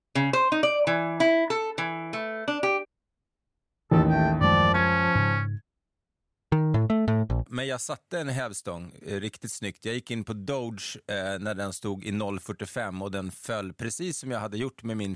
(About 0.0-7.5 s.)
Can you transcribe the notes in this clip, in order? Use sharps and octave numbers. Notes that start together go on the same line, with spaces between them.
C#3
C5
D#4
D5
E3
E4
A4
E3
A3
D4
G4
A1 D#2 E3 A4
A3 G5
F#2 F3 G#3 D5
C#4 G#6
G#2 C#3
D#3
A2
A3
A2
A#1